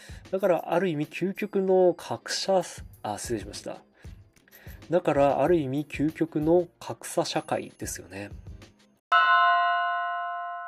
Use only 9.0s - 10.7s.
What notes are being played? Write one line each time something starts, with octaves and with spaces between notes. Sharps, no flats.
F5 C6 E6 F#6